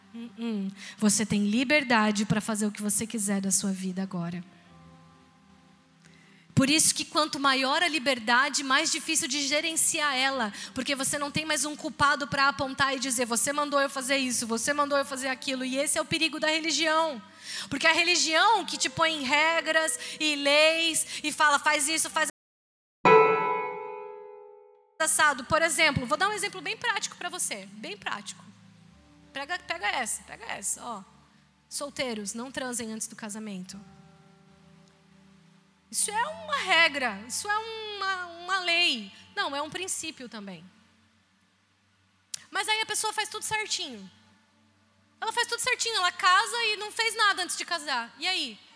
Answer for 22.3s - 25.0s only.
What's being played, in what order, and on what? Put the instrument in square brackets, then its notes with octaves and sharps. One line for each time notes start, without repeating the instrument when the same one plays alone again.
[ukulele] G#4 A4 B4